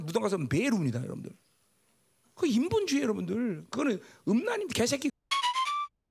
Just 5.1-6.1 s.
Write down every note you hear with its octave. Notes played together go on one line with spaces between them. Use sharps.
C#6
B5
C6
D6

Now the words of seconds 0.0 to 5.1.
무덤 가서 매일 웁니다, 여러분들. 그 인본주의 여러분들. 그거는 음란임 개새끼